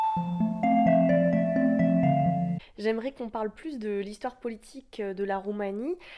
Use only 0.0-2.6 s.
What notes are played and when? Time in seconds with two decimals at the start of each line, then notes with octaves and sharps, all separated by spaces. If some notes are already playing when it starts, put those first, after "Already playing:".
Already playing: A5
0.17 F3
0.40 A3
0.63 C4 F5
0.86 F3 E5
1.09 F3 D5
1.33 A3 E5
1.56 C4 D5
1.79 F3 E5
2.03 D3 F5
2.26 F3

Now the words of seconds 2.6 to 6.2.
j'aimerais qu'on parle plus de l'histoire politique euh, de la Roumanie.